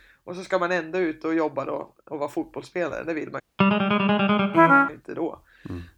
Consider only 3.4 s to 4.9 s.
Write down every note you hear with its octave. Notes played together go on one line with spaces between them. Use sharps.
G3
G#3
G3
G#3
G3
G#3
G3
G#3
G3
E3 E4
C#4